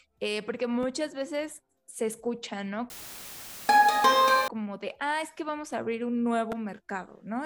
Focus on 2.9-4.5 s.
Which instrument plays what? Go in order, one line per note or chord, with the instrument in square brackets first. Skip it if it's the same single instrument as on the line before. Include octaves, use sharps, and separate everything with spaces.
[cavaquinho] G#5
D#5
C5
D5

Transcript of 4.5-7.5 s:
Como de, ah, es que vamos a abrir un nuevo mercado, ¿no?